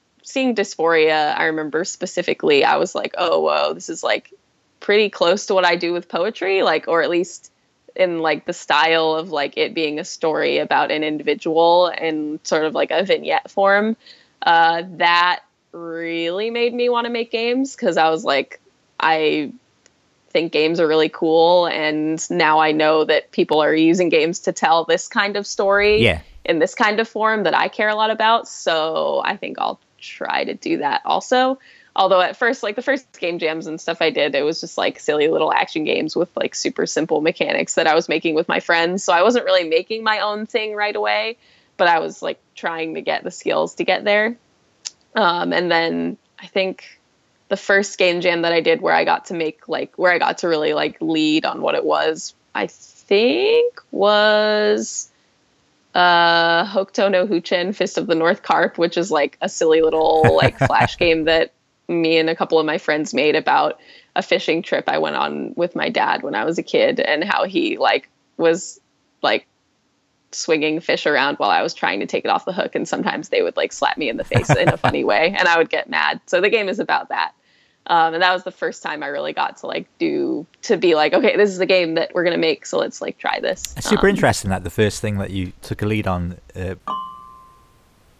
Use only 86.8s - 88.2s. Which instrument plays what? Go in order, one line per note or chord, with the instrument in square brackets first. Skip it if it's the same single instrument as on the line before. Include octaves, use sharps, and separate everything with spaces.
[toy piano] C6 D6